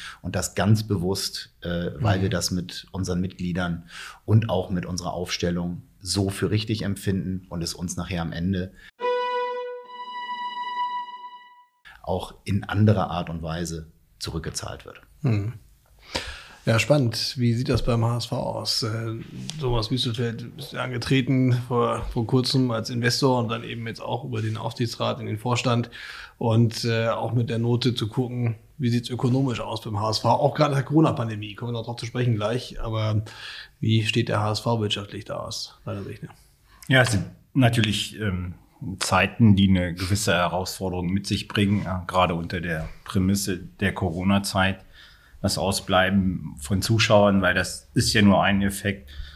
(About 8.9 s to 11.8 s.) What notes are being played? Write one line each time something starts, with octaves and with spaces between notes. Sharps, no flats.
B4
B5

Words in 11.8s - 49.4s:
auch in anderer Art und Weise zurückgezahlt wird. Hm. Ja, spannend. Wie sieht das beim HSV aus? Äh, Thomas Wüstelfeld ist angetreten vor, vor kurzem als Investor und dann eben jetzt auch über den Aufsichtsrat in den Vorstand und äh, auch mit der Note zu gucken, wie sieht es ökonomisch aus beim HSV? Auch gerade der Corona-Pandemie, kommen wir noch drauf zu sprechen gleich, aber wie steht der HSV wirtschaftlich da aus, deiner Sicht? Ja, es sind natürlich ähm, Zeiten, die eine gewisse Herausforderung mit sich bringen, ja, gerade unter der Prämisse der Corona-Zeit das Ausbleiben von Zuschauern, weil das ist ja nur ein Effekt.